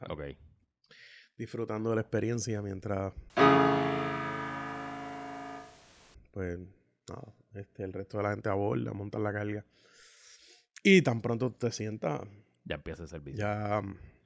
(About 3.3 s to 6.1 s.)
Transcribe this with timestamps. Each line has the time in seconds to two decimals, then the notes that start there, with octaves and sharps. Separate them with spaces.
3.37 A1 F2 C#3 G#4 D#6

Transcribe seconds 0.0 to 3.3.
Ok disfrutando de la experiencia mientras,